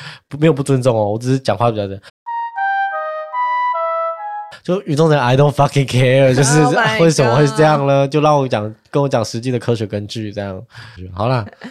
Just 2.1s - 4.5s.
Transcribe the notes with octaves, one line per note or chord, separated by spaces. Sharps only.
A#5
G5
D#5
B5
E5
G#5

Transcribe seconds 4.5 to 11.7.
就宇宙人，I don't fucking care，就是 为什么会这样呢？就让我讲，跟我讲实际的科学根据，这样好啦。